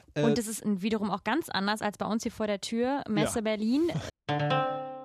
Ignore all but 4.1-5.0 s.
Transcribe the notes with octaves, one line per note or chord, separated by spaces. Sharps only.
D3
D3
C4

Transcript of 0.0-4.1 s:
Äh, und es ist wiederum auch ganz anders als bei uns hier vor der Tür, Messe ja. Berlin.